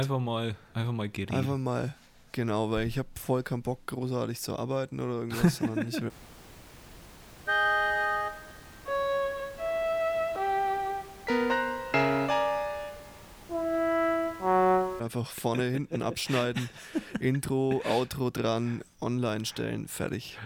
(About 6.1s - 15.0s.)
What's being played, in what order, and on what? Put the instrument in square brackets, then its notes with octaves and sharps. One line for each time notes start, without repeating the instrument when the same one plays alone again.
[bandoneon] G#4 D#5 [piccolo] G6
[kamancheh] C#5
E5
G4
[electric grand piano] B3 A#4 B6
C5 A#5 F#6 A#6
C#3 A#4 E5 G#5 C7 E7
D5 G#5 A#5
[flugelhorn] E4
F#3